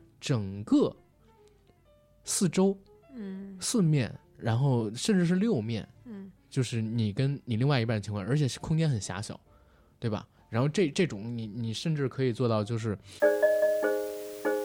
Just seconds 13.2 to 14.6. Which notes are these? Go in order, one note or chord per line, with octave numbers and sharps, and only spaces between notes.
D#4 G#4 C5 D5
D#5
D#5
D#4 G#4 C5
D#4 G#4 C5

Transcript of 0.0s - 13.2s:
整个四周嗯四面，然后甚至是六面，嗯，就是你跟你另外一半的情况，而且是空间很狭小，对吧？然后这这种你你甚至可以做到就是，